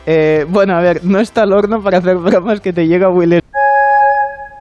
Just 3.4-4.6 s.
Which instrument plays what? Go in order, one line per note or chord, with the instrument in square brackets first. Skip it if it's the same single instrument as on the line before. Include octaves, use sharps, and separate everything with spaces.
[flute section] C#5 G#5 G#6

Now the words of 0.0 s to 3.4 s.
Eh, bueno, a ver, no está al horno para hacer bromas que te llega Will